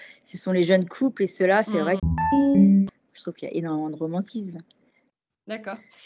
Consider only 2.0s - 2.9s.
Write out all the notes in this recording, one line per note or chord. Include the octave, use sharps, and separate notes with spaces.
E2
A5
C#4
G3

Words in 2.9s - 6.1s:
que je trouve qu'il y a énormément de romantisme. D'accord.